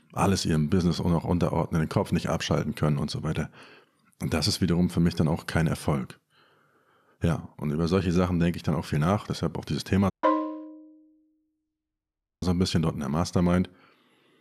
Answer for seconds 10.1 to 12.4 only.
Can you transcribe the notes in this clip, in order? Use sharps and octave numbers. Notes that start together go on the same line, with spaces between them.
D#4 C5 C#5 D#5 B5 C6